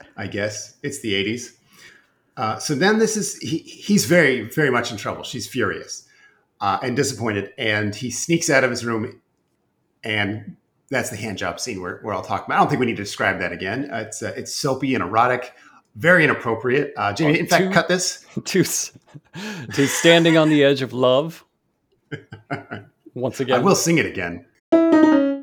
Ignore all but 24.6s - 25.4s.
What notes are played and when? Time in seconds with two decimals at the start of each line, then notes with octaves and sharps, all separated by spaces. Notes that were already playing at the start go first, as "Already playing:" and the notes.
24.72 E4
24.92 D#4
25.03 D#4
25.12 C#4